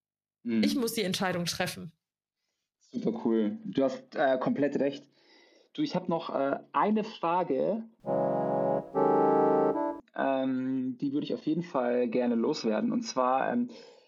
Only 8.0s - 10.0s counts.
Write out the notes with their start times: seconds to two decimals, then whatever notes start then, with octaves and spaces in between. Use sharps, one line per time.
8.06 C#3 E3 F#3 G#3
8.95 D#3 F#3 G#3 C#4 G4 A4
9.74 D4 E4